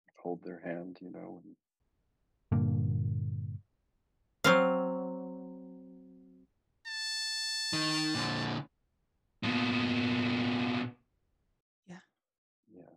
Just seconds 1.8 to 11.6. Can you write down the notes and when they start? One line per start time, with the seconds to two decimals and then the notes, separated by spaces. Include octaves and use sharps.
2.52 G2 A#2 D3 A#3
4.44 F#3 C4 F5
6.87 A5
7.73 D#3
8.15 A#2 D3
9.44 B2 A#3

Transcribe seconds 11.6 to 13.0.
yeah yeah